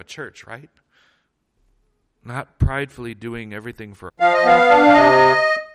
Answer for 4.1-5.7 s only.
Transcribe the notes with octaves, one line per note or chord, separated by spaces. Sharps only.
F3 F5
D#5
B3 F5
D4
C3 D#5